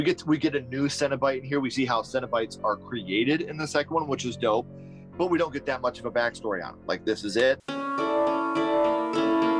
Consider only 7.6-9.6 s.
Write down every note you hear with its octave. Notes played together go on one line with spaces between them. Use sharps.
C#4
E4 A4 D5
C#4
E4 A4 D5
A#3
C#4 E4 A4
A#3